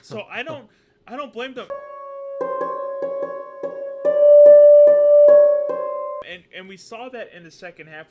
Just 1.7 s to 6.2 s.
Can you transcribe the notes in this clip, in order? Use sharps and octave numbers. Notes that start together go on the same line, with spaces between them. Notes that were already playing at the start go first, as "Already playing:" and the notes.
Already playing: C#5
C5
C#5
C#5
C#5
C#5
D5
D5
D5
C#5
C5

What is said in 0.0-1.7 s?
So I don't I don't blame them.